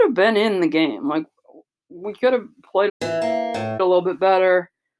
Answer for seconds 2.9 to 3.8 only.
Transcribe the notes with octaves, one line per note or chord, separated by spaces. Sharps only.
E3
A#3
A2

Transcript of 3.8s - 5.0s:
a little bit better,